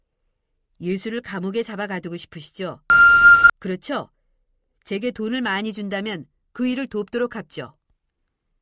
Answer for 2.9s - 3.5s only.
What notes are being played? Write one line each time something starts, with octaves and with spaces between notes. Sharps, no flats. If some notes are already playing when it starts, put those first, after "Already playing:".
Already playing: F6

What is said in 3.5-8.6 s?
그렇죠? 제게 돈을 많이 준다면 그 일을 돕도록 합죠.